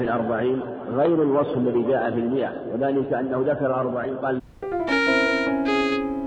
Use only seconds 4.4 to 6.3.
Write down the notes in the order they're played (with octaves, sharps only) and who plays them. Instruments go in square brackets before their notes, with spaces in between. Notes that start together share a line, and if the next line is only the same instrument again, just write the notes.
[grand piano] G4
F4
E4
[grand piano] C#4 [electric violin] A#4
[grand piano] C4 E4
C4
C#4
[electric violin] G#4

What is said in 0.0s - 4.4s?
الأربعين غير الوصف الذي جاء في المئة وذلك أنه ذكر الأربعين قال